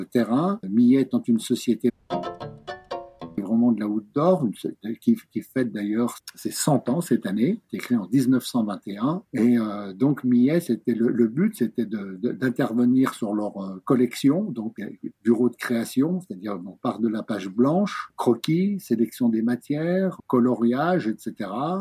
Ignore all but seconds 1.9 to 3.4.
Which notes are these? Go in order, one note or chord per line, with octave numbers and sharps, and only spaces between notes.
C3 F3 F#3 G#3 A#3 D#4
E4 F4 A4 C5
A2 D3
F#4 D5 F#5 A5
F4 A#4 C5 C#5 G5
E2